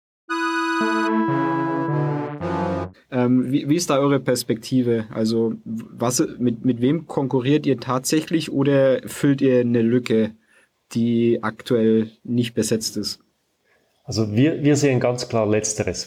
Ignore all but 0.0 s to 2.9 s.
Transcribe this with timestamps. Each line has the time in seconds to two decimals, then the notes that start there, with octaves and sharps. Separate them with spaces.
0.30 E4 D#6 F#6
0.81 A3
1.28 C#3 E3
1.88 B2 D3
2.40 F#2 E3 F3